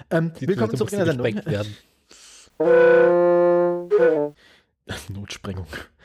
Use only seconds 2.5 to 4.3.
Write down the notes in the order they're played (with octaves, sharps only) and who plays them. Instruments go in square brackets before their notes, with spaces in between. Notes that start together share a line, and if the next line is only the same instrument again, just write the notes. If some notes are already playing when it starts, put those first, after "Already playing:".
[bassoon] D#3
[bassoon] F3 [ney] B4
[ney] G#4
[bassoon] F3 [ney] B4
[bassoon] D#3
D3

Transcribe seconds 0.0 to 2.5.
Ähm, willkommen zurück in der Sendung. werden.